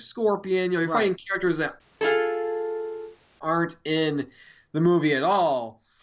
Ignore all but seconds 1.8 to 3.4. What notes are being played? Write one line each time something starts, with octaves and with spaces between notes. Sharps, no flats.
F4 G#4 A4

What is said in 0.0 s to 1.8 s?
Scorpion, you know, you're Right. fighting characters that